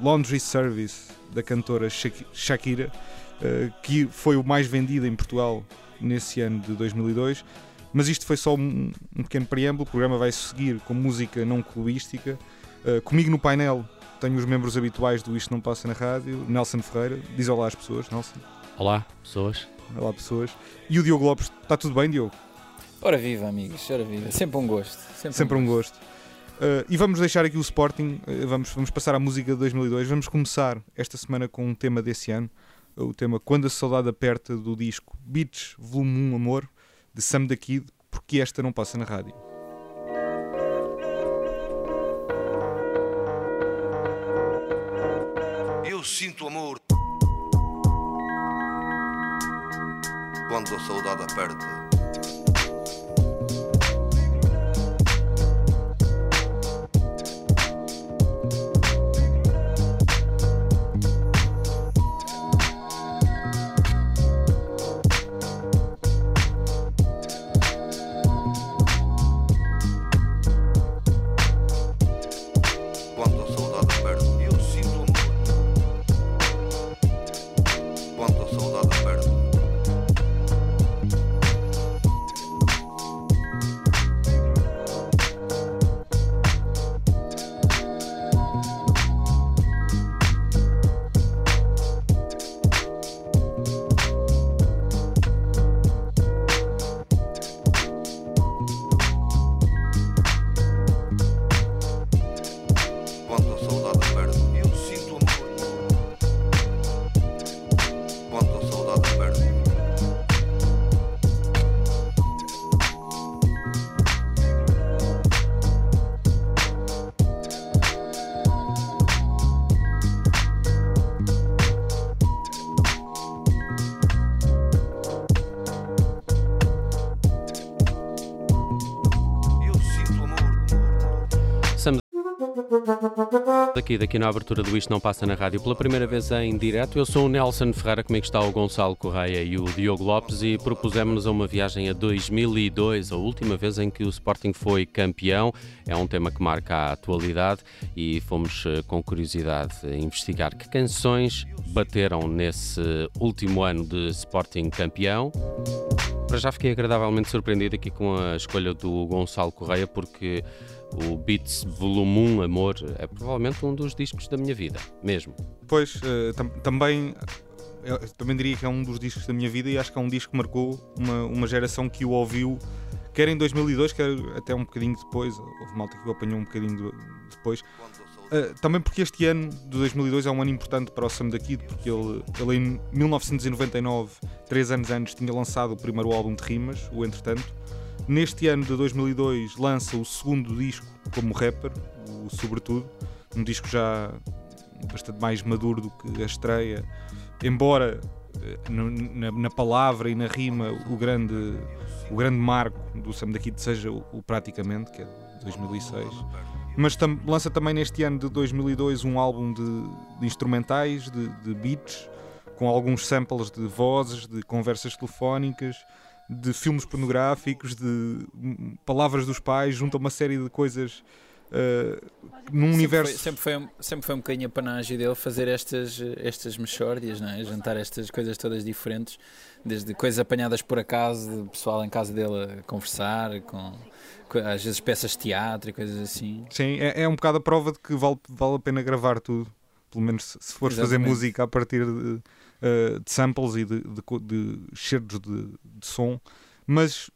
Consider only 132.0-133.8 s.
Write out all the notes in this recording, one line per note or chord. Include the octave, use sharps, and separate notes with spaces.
F4
F#4
C4
B3
A#3
A3
A3
A3
B3
C4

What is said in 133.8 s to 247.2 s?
aqui daqui na abertura do Isto Não Passa na Rádio pela primeira vez em direto. Eu sou o Nelson Ferreira, comigo está o Gonçalo Correia e o Diogo Lopes e propusemos-nos a uma viagem a 2002, a última vez em que o Sporting foi campeão. É um tema que marca a atualidade e fomos eh, com curiosidade investigar que canções bateram nesse último ano de Sporting campeão. Para já fiquei agradavelmente surpreendido aqui com a escolha do Gonçalo Correia porque o Beats Volume 1 Amor é provavelmente um dos discos da minha vida, mesmo. Pois, tam também, eu também diria que é um dos discos da minha vida e acho que é um disco que marcou uma, uma geração que o ouviu, quer em 2002, quer até um bocadinho depois, houve malta que o apanhou um bocadinho depois. Uh, também porque este ano de 2002 é um ano importante para o Sam da Kid, porque ele, ele em 1999, três anos antes, tinha lançado o primeiro álbum de rimas, o Entretanto. Neste ano de 2002 lança o segundo disco como rapper, o Sobretudo, um disco já bastante mais maduro do que a estreia, embora na, na, palavra e na rima o grande, o grande marco do Sam da Kid seja o, o Praticamente, que é de 2006 mas tam lança também neste ano de 2002 um álbum de, de instrumentais, de, de, beats, com alguns samples de vozes, de conversas telefónicas, de filmes pornográficos, de palavras dos pais, junto a uma série de coisas uh, num sempre universo. Foi, sempre, foi, sempre foi um bocadinho a panagem dele fazer estas, estas mexórdias, não é? jantar estas coisas todas diferentes, desde coisas apanhadas por acaso, de pessoal em casa dele a conversar, com às vezes peças de teatro e coisas assim. Sim, é, é um bocado a prova de que vale, vale a pena gravar tudo. Pelo menos se fores fazer música a partir de, uh, de samples e de, de, de de, de, som. Mas